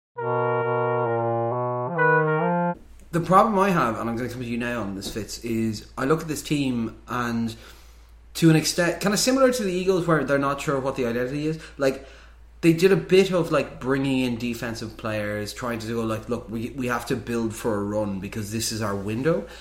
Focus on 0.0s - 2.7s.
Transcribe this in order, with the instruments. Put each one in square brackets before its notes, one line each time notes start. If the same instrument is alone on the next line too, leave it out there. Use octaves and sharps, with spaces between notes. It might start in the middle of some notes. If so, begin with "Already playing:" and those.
[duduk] B2 [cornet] A#4
[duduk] B2
A#2
B2
F3
[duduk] D#3 [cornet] B4
[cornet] A#4
[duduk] F3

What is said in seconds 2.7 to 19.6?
The problem I have, and I'm going to come to you now on this, Fitz, is I look at this team and to an extent, kind of similar to the Eagles, where they're not sure what the identity is. Like they did a bit of like bringing in defensive players, trying to go like, look, we we have to build for a run because this is our window.